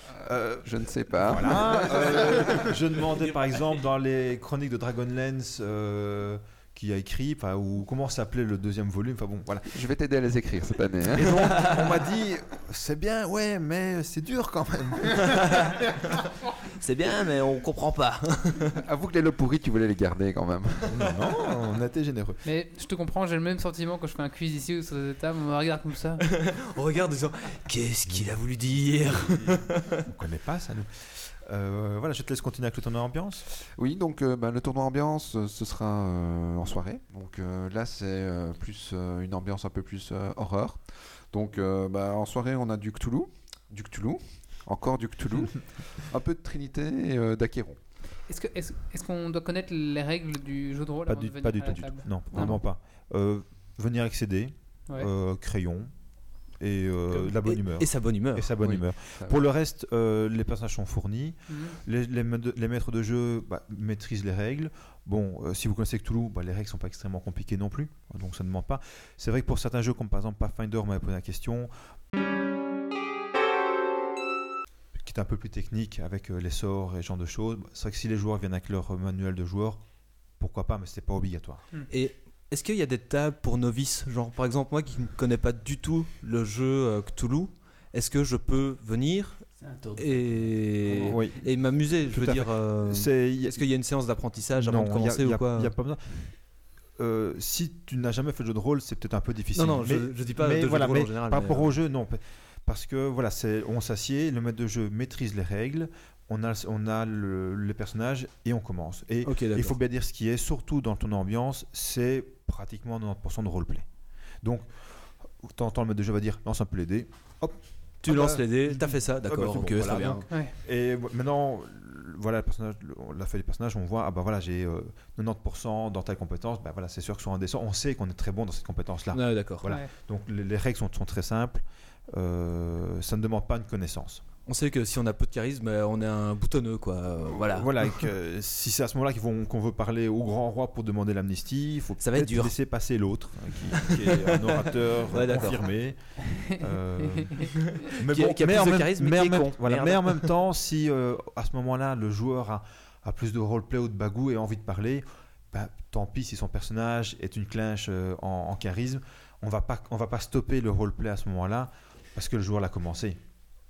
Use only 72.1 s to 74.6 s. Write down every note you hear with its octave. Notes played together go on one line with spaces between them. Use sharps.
G3 C#4
G4 G#4
C4 C#4 F#4 G4 A4 C5
E6